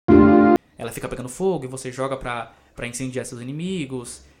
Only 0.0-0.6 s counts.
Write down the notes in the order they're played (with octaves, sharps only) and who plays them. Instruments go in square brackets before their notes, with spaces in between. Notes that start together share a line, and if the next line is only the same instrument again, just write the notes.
[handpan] A3 D4 G4 [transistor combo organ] F4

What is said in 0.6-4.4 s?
ela fica pegando fogo e você joga pra incendiar seus inimigos.